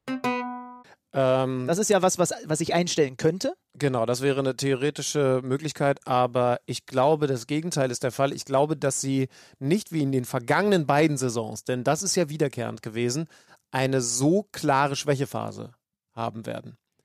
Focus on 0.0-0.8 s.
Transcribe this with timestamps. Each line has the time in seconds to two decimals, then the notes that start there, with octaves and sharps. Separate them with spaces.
0.08 C4
0.24 B3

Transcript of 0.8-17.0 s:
Ähm, Das ist ja was, was, was ich einstellen könnte. Genau, das wäre eine theoretische Möglichkeit, aber ich glaube, das Gegenteil ist der Fall. Ich glaube, dass sie nicht wie in den vergangenen beiden Saisons, denn das ist ja wiederkehrend gewesen, eine so klare Schwächephase haben werden.